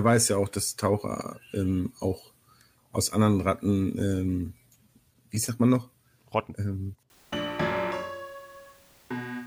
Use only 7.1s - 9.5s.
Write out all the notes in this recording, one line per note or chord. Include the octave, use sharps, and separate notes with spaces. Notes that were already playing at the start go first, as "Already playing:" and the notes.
A#1 D4 F#7
A#1 F#2 D5 G#6
C#5
B2